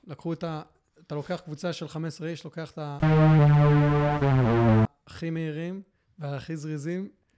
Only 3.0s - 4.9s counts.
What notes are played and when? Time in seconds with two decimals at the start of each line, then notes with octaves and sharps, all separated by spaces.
3.02 D#3
3.39 D3
4.21 C#3
4.31 C3
4.41 B2
4.45 A2
4.50 A#2
4.68 A2